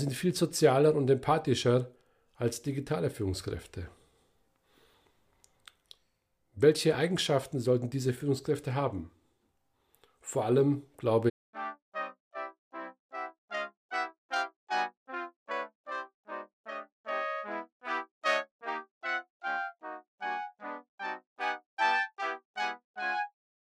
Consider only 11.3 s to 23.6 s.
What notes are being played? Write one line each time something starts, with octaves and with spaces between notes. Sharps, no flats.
A3 D4 G4
G3 C4 D#4 C#5 D#5
C4 E4 G4 D5 E5
G3 C4 E4
C4 E4 G4 E5 F#5
G#3 C#4 F4 D#5 F5
B3 E4 G4 E5 F#5
C4 E4 G4 F5 G5
G3 B3 D#4 F#4 F#5 G#5
C4 F4
A3 D4 F#4 B4 C#5
C4 E4 G4 C5 D5
G#3 B3 D#4 F#4 C5 D5
A3 D4 G4 C#5 D#5
A3 C4 D#4 G4 C#5 D#5
G#3 B3 E4
B3 E4 G4
A3 D4 F#4 C#5 D#5
A#3 D#4 G4
C4 F4 E5 F#5
G#3 C#4 F4 F5 G5
A#3 D#4 F#4
G3 A#3 D4 F#4 F#5 G#5
G#3 B3 D4
G3 C4 D#4 F#4 G5 A5
B3 D#4 G4 F#5 G#5
G3 B3 E4 G4 G5 A5
B3 E4 G4
G#3 B3 E4 G4 F#5 G#5
G#3 C#4 F4 F#5 G#5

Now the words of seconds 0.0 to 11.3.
sind viel sozialer und empathischer als digitale Führungskräfte. Welche Eigenschaften sollten diese Führungskräfte haben? Vor allem, glaube